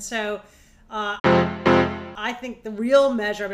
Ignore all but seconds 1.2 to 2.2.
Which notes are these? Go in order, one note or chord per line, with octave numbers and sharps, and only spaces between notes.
F2 C3 F3 G#3 C4
F2 C3 F3 G#3 C4